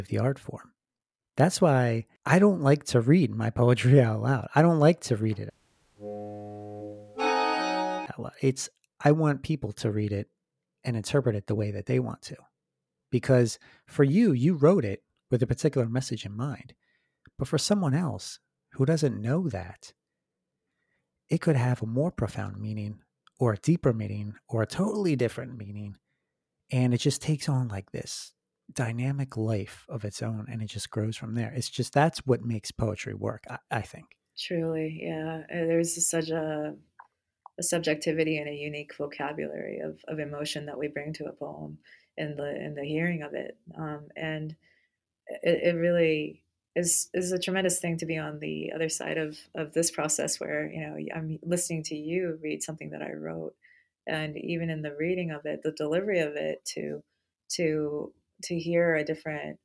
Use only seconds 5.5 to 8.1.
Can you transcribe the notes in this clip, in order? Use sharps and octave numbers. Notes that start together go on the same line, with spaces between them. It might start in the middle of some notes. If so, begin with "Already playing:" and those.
G#2
C4 D#4 A4 F#5 G#5
F#3